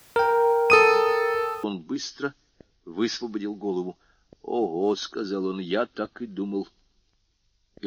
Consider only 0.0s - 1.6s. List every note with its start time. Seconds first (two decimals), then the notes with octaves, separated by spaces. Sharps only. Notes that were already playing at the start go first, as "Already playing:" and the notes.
0.16 A#4 G5
0.70 A4 D#6 D#7